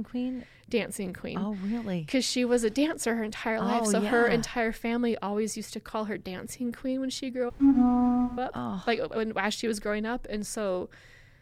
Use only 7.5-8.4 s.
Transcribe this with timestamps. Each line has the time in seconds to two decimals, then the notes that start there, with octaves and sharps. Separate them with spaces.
7.60 C#4
7.74 B3